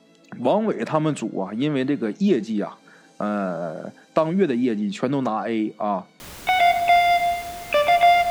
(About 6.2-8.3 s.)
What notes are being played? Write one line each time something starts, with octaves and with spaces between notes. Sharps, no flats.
F#5
F5
F5
D5
F5
F5